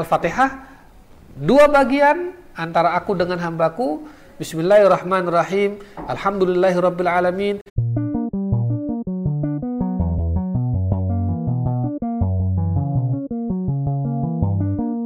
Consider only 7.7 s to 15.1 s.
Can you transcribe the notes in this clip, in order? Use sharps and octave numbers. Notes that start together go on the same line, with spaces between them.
A#2
D4
A#3
G3
A#2
D4
A#3
F#3
D3
D4
B3
F#3
E2
E2
F#3
B2
F#2
F#2
A#3
E3
B2
B2
D4
A#3
F#2
F#2
E3
C#3
B2
C#4
A#3
F#3
C#3
C#3
A#3
E3
G2
D4
A#3